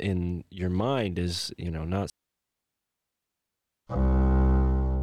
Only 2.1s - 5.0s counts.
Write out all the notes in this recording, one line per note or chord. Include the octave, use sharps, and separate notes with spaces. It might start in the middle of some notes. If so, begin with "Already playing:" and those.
C2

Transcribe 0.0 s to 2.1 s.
in your mind is you know not